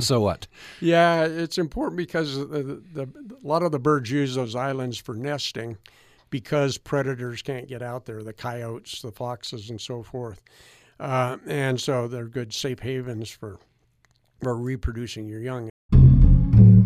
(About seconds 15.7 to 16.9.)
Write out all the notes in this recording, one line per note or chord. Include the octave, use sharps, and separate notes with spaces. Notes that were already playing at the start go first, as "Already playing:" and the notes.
D#1 C3
F3 C#4
A2 F#3